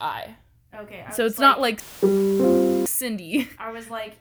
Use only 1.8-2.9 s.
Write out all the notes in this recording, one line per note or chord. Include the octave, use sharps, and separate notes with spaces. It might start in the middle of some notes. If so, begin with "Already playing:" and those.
G3
C4 F4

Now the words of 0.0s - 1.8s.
I. Okay. I So it's not like